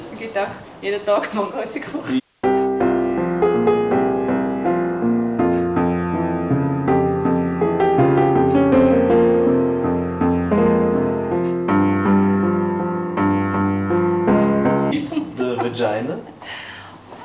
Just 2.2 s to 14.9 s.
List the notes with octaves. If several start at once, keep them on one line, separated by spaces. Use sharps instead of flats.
C2 G4
C2 F4
F3
G#4
A#2
G#4
C2 G4
C2
F3 F4
A#2
F2 F4
F2
E3
C#3
F2 G4
F2
E3 G#4
G4
C#3 F4
G4
F2 G4
C#4
F2 C4
A#3
F3 A#3
C3
F2
F2
G#3
F3 A#3
C3
F3
G2
G2 G3
F3
F3
G2
G2
F3
C#2 G#3
C#2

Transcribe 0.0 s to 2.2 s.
Es gibt auch jeden Tag mal große Kuchen.